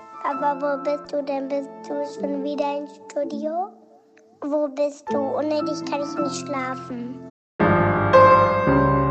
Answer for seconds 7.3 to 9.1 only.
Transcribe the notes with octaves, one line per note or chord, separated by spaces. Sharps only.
G#1 G2 F3 G#3
C5
C#2 C#3 G3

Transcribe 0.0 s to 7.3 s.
Aber wo bist du denn? Bist du schon wieder im Studio? Wo bist du? Ohne dich kann ich nicht schlafen.